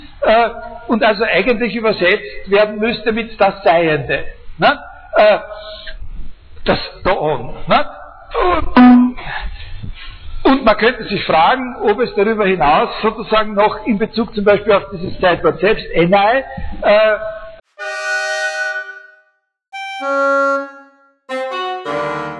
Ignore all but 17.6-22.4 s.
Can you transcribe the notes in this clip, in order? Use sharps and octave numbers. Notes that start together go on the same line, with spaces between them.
G4 D#5 F#6
G5
C#4
C4
F#4
D#2 D3 G3 D4 A#4